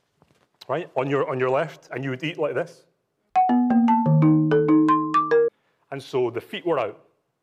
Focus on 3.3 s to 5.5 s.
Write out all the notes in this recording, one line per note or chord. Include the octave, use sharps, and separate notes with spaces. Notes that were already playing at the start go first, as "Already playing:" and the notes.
F#5
B3
A#3
A5
D#3
D#4
A4
D#4
C6
D6
A#4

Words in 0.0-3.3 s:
right, on your, on your left, and you would eat like this.